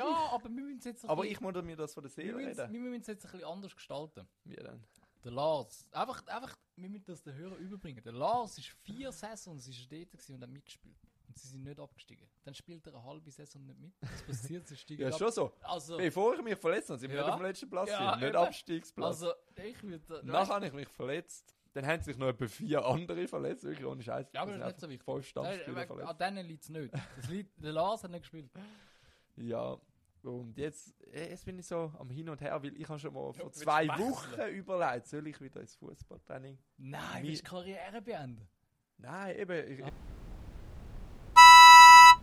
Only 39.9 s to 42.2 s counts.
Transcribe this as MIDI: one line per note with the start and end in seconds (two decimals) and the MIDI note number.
41.37 42.10 83
41.37 42.10 88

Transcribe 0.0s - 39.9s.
Ja, aber wir müssen es jetzt Aber bisschen- ich muss mir das von der wir Seele müssen, reden. wir müssen es jetzt ein bisschen anders gestalten. Wie denn? Der Lars, einfach, einfach, wir müssen das den Hörern überbringen. Der Lars ist vier Saisons ist er dort und hat mitgespielt. Und sie sind nicht abgestiegen. Dann spielt er eine halbe Saison nicht mit. Was passiert? Sie steigen Ja, ab. schon so. Also, Bevor ich mich verletzt habe, sind wir Ja. nicht auf dem letzten Platz, Ja, nicht eben. Abstiegsplatz. also ich würde... Nachher habe ich mich verletzt. Dann haben sich noch etwa vier andere verletzt, wirklich ohne Scheiß. Ja, aber das ist nicht so wichtig. Fünf Stammspieler verletzt. an denen liegt es nicht. Das liegt, der Lars hat nicht gespielt. Ja, und jetzt, äh, jetzt bin ich so am Hin und Her, weil ich habe schon mal vor willst zwei? Wochen überlegt, soll ich wieder ins Fußballtraining? Nein, Mi- willst du Karriere beenden? Nein, eben, ich, ich Ah.